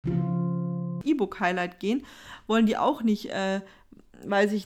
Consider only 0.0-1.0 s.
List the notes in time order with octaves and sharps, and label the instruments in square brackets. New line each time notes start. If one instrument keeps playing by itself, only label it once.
[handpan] C#3 F3 F4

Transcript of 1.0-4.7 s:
E-Book-Highlight gehen, wollen die auch nicht, äh, weiß ich